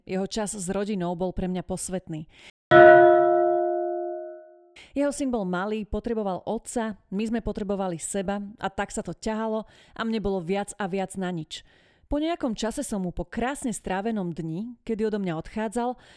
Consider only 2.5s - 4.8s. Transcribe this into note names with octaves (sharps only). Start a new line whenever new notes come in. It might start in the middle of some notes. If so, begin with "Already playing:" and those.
F4 D#5 F5 E6 F#6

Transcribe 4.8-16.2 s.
Jeho syn bol malý, potreboval otca, my sme potrebovali seba a tak sa to ťahalo a mne bolo viac a viac na nič. Po nejakom čase som mu po krásne strávenom dni, kedy odo mňa odchádzal,